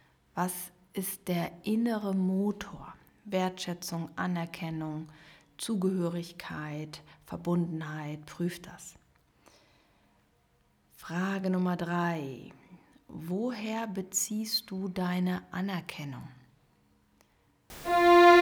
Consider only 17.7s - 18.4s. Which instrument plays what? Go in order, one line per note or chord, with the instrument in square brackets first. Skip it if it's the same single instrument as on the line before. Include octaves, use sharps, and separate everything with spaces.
[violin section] F4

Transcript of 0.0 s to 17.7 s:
Was ist der innere Motor? Wertschätzung, Anerkennung, Zugehörigkeit, Verbundenheit, prüf das. Frage Nummer drei. Woher beziehst du deine Anerkennung?